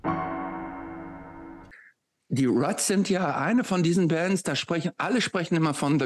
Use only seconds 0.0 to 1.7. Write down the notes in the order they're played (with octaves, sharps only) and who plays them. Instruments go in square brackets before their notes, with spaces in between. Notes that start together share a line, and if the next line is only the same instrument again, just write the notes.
[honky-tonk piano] C2 F#2 E3 F#5 C6 C#6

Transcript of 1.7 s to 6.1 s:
die Ruts sind ja eine von diesen Bands, da sprechen, alle sprechen immer von The